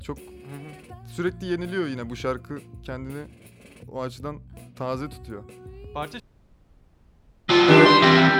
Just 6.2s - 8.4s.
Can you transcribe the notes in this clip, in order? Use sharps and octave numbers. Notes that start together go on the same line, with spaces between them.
F#3 F4
D#3 D4 G4
G3 C6
E3 C4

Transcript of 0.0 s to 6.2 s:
Çok sürekli yeniliyor yine bu şarkı kendini o açıdan taze tutuyor. Parça